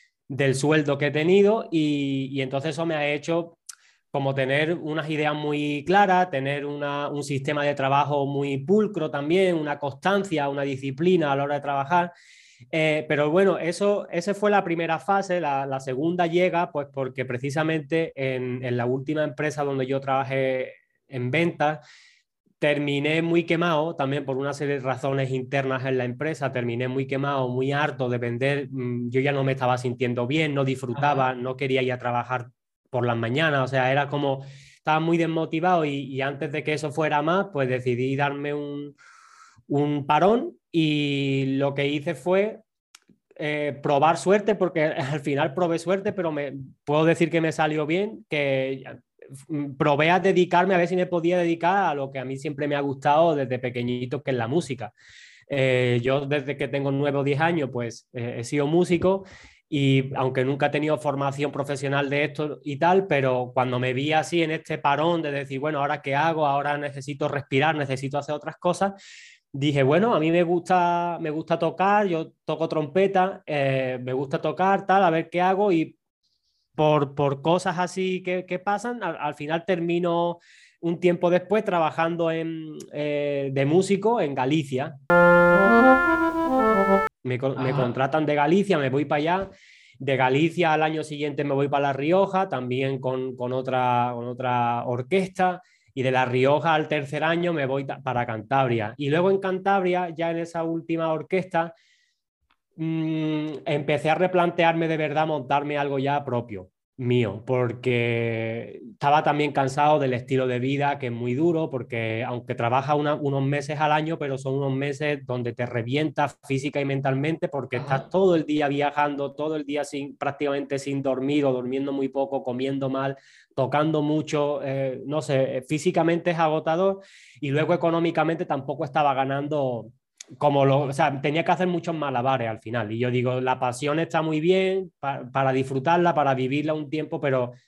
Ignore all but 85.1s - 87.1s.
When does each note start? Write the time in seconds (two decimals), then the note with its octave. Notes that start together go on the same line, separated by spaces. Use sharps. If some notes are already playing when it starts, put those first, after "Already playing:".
Already playing: F3 F4
85.52 G3
85.66 A#3
85.78 C4
86.05 E4
86.18 E4
86.33 E4
86.46 C4
86.58 A3 A4
86.72 G3
86.85 G3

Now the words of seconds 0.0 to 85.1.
del sueldo que he tenido y, y entonces eso me ha hecho como tener unas ideas muy claras, tener un sistema de trabajo muy pulcro también, una constancia, una disciplina a la hora de trabajar. Eh, pero bueno, eso, esa fue la primera fase. La, segunda llega, pues porque precisamente en, en, la última empresa donde yo trabajé en ventas, terminé muy quemado, también por una serie de razones internas en la empresa, terminé muy quemado, muy harto de vender. Mm, yo ya no me estaba sintiendo bien, no disfrutaba, no quería ir a trabajar por las mañanas, o sea, era como, estaba muy desmotivado y, antes de que eso fuera más, pues decidí darme un, parón y lo que hice fue eh, probar suerte, porque al final probé suerte, pero me, puedo decir que me salió bien, que mm, probé a dedicarme a ver si me podía dedicar a lo que a mí siempre me ha gustado desde pequeñito, que es la música. Eh, yo desde que tengo nueve o diez años, pues eh, he sido músico y aunque nunca he tenido formación profesional de esto y tal, pero cuando me vi así en este parón de decir, bueno, ahora qué hago, ahora necesito respirar, necesito hacer otras cosas, dije, bueno, a mí me gusta, me gusta tocar, yo toco trompeta, eh, me gusta tocar, tal, a ver qué hago y por, por cosas así que, que pasan, al, final termino un tiempo después trabajando en, eh, de músico en Galicia.